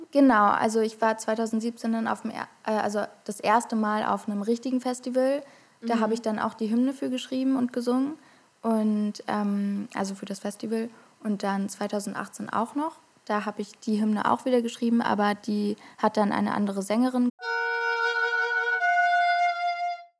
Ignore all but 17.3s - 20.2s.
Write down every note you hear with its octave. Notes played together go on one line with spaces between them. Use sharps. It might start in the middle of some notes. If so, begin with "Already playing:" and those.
A#4 F#5
F5